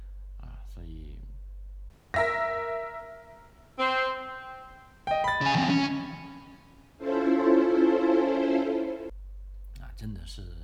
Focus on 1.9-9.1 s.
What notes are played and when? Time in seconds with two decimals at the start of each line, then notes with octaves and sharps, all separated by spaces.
2.14 A#4 E5 A#6
3.79 C4
5.07 D#5 G5
5.24 B5 A6
5.42 C#3 G#5
5.56 E2 C4
5.70 C#4
6.98 C#4 E4 F4 A4 C5